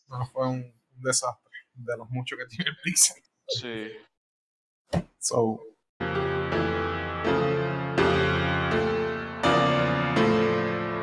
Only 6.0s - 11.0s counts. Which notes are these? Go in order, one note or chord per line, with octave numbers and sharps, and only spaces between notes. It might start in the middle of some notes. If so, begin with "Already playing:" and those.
Already playing: F2 C#3 F3 A#3 G4
G4
F2 E3 A3
C#3 F3 A3
F2 C#3 F3 A3 G4
A#2 A3
E2 C#3 F3 A#3 D5
A2 F3 A3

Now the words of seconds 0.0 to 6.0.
No, fue un, un desastre de los muchos que tiene el Pixel. Sí. So,